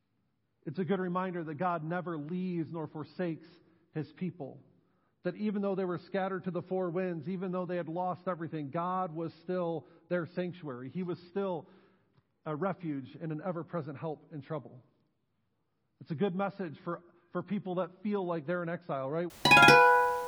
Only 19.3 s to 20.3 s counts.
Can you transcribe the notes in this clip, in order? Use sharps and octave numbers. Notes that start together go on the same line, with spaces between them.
B5
G#5
F5
G#5
B4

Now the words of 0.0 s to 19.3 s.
It's a good reminder that God never leaves nor forsakes his people. That even though they were scattered to the four winds, even though they had lost everything, God was still their sanctuary. He was still a refuge and an ever present help in trouble. It's a good message for, for people that feel like they're in exile, right?